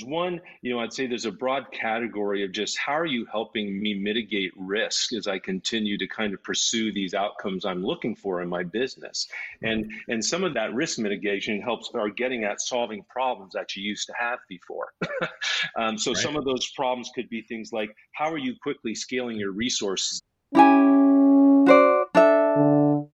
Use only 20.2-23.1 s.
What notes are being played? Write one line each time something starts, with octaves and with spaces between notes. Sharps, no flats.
C#4 E4 G4 G#5
F#4 C5 D5
D4 A4 E5
D3